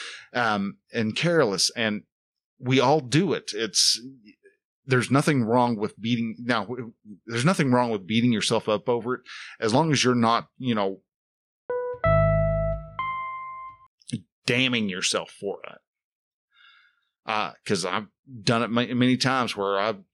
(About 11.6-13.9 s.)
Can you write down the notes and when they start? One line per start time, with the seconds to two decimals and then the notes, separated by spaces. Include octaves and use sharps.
11.70 B4
12.04 G#1 E5
12.99 C6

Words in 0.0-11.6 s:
um, and careless. And we all do it. It's, there's nothing wrong with beating now there's nothing wrong with beating yourself up over it as long as you're not you know